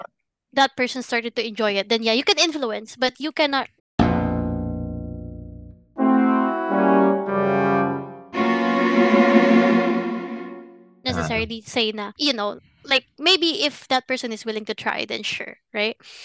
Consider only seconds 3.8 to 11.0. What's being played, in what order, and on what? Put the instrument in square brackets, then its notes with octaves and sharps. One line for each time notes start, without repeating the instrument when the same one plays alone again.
[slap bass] A#1 F2 B2
[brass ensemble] A3 C4 [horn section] E4 F#4
[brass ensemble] G3 A#3 C#4
[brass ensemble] F#2 C#3 F3 [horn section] G3
[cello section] F#3 A#3 B3 C#4 F4 F#4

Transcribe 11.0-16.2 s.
necessarily say na, you know, like maybe if that person is willing to try, then sure, right?